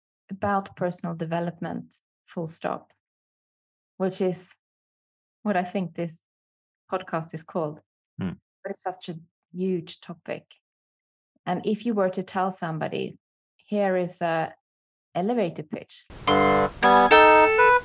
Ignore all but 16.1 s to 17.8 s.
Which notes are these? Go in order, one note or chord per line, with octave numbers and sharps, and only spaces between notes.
G2 D3 C6
G3 B3 G#5
D#4 A4 G5
B4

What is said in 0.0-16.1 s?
about personal development. Full stop. Which is what I think this podcast is called. Hmm. But it's such a huge topic. And if you were to tell somebody, here is a elevator pitch.